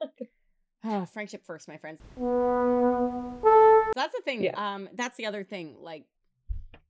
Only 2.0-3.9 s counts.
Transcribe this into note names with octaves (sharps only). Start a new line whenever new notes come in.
B3
A4